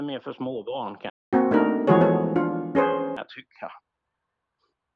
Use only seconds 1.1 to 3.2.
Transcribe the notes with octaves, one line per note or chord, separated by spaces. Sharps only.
A#3 C4 F#4
A3 D4 D#4 A#4
E3 F3 G#3 F#4 G#4 C#5
B3 A4 C#5
D4 F4
C#4 G#4 B4 C5